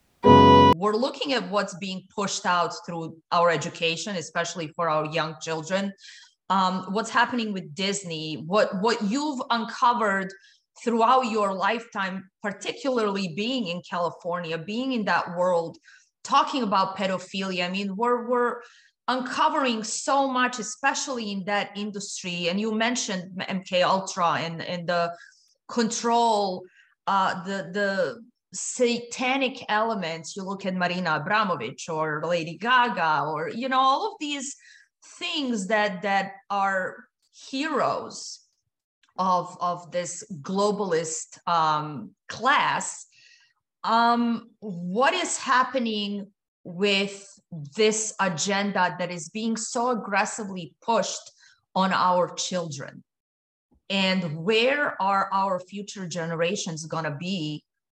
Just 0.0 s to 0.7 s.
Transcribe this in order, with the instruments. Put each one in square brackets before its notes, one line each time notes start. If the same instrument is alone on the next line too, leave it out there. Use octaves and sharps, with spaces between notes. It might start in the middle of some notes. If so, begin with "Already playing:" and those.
[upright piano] F#2 C#3 G#3 B3 [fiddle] B4